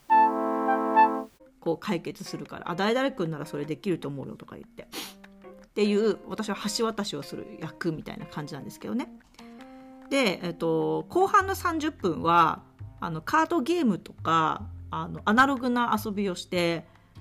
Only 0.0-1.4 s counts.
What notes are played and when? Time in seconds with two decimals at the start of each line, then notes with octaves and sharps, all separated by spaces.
0.10 A3 C4 E4 A5
0.66 G5
0.94 A5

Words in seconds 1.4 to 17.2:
こう解決するからあ誰々君ならそれできると思うよとか言ってっていう私は橋渡しをする役みたいな感じなんですけどね。で、えっと、後半の30分は あのカードゲームとかあのアナログな遊びをして、